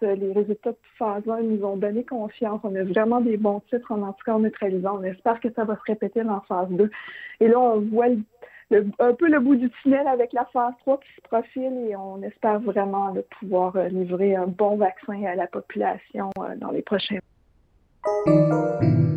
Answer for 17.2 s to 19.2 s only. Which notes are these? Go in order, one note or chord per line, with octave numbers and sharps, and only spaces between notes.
G#4 D#5 B5
D#3 F3 D#4 D5
A#4 B4 D5 F5
G#2 B2 D3 D#3 F3 E4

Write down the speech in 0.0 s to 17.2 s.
Les résultats de phase 1 nous ont donné confiance. On a vraiment des bons titres en anticorps neutralisants. On espère que ça va se répéter en phase 2. Et là, on voit un peu le bout du tunnel avec la phase 3 qui se profile et on espère vraiment pouvoir euh, livrer un bon vaccin à la population euh, dans les prochains